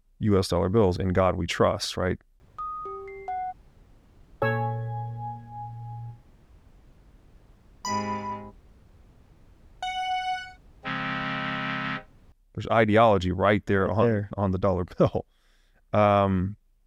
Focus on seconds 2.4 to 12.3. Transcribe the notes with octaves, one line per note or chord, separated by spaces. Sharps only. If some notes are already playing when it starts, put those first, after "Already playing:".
D#6
G4
C7
F#5
A#2 A4 C#5 G#5 E6
G#2 C3 G#3 B5
F#5
C#3 F3 G#3 C4